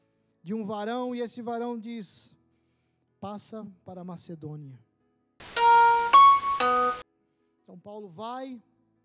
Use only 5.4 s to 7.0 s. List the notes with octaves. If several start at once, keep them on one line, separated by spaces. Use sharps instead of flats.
A#4
C#6
B3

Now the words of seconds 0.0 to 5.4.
de um varão, e esse varão diz: passa para Macedônia.